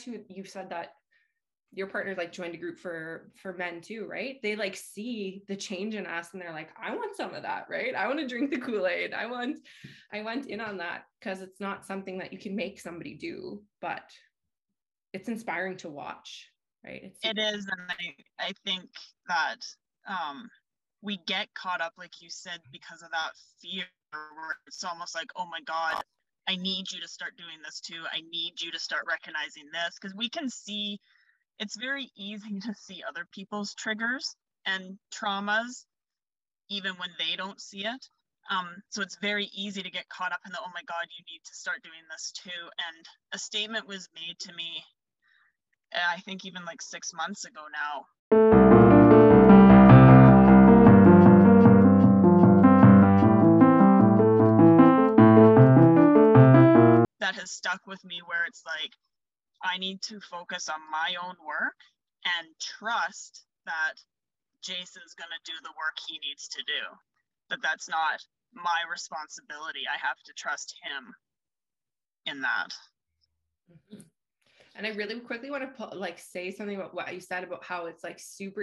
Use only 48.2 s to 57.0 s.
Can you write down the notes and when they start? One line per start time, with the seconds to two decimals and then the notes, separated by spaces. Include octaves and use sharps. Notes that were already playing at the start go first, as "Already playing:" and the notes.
48.32 A3
48.52 C2
48.71 A#2
48.90 D4
49.11 A3
49.30 C2
49.49 G3
49.70 C2
49.89 C3
50.08 C2
50.28 G3
50.48 C2
50.68 A#3
50.87 G2
51.06 F3
51.26 G2
51.45 A#3
51.65 G2
51.84 C4
52.04 G2
52.24 F3
52.43 G2
52.63 C4
52.83 G2
53.02 G3
53.22 A2
53.41 E3
53.61 C4
53.80 G3
53.99 A2
54.19 A3
54.39 A2
54.59 E3
54.79 C4
54.98 A3
55.18 A2
55.37 A3
55.56 C3
55.76 E3
55.96 D4
56.15 A3
56.35 C3
56.54 E4
56.75 A#2